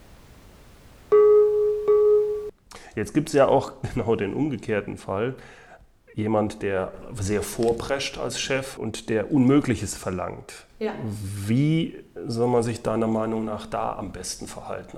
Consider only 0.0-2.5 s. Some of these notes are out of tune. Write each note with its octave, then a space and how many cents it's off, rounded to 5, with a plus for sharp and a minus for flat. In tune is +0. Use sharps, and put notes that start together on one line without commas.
G#4 +20
G#4 +20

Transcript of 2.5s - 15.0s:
Jetzt gibt es ja auch genau den umgekehrten Fall jemand, der sehr vorprescht als Chef und der Unmögliches verlangt. Ja. Wie soll man sich deiner Meinung nach da am besten verhalten?